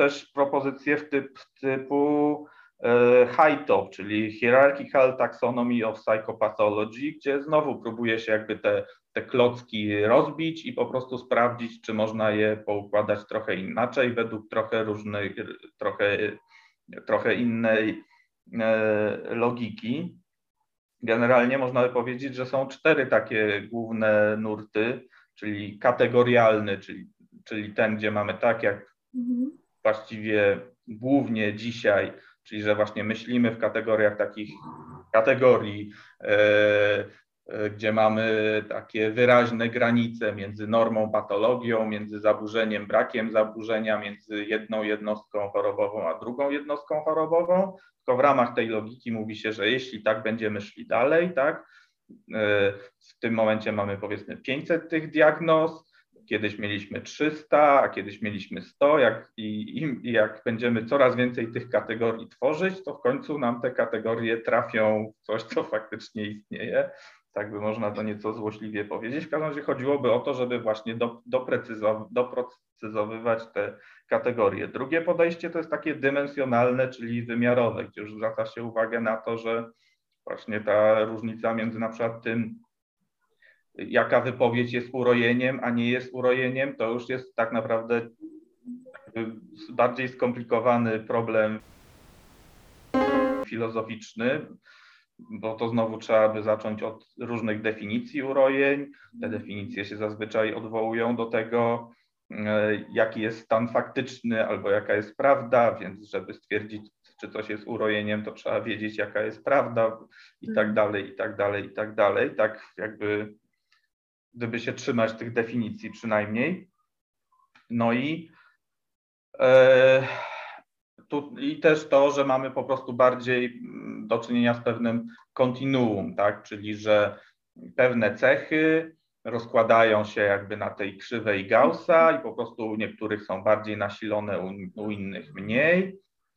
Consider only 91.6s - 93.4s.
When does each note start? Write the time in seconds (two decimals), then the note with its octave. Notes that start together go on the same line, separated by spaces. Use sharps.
92.94 C4
93.01 G#4
93.08 C#4
93.14 C4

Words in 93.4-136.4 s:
filozoficzny, bo to znowu trzeba by zacząć od różnych definicji urojeń. Te definicje się zazwyczaj odwołują do tego, e, jaki jest stan faktyczny albo jaka jest prawda, więc żeby stwierdzić, czy coś jest urojeniem, to trzeba wiedzieć, jaka jest prawda i tak mhm. dalej, i tak dalej, i tak dalej. Tak jakby gdyby się trzymać tych definicji przynajmniej. No i, e, tu, i też to, że mamy po prostu bardziej mm, do czynienia z pewnym kontinuum, tak, czyli że pewne cechy rozkładają się jakby na tej krzywej Gaussa i po prostu u niektórych są bardziej nasilone, u, u innych mniej,